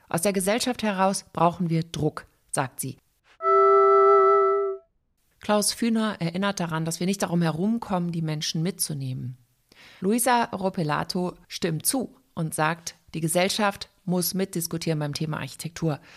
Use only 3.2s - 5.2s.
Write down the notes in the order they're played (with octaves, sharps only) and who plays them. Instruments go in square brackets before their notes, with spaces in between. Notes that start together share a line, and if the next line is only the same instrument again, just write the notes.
[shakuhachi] G4 [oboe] E5